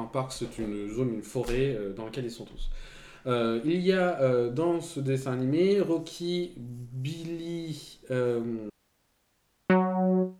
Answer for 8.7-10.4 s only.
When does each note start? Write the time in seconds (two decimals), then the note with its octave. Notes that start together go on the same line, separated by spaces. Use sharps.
9.70 F#3